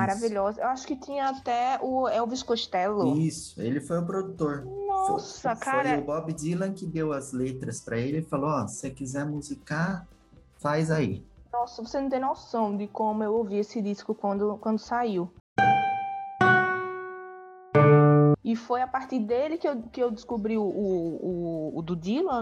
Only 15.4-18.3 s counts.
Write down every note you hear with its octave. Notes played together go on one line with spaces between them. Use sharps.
G5
F#4
D3